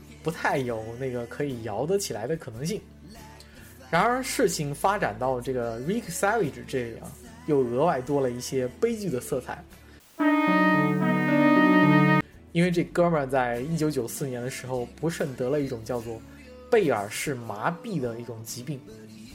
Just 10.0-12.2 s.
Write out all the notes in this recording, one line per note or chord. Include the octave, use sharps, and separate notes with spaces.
D4 D#4
F#3
D3
B3 D#4
D4
F#3
D3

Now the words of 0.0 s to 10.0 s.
不太有那个可以摇得起来的可能性。然而，事情发展到这个 Rick Savage 这里啊，又额外多了一些悲剧的色彩，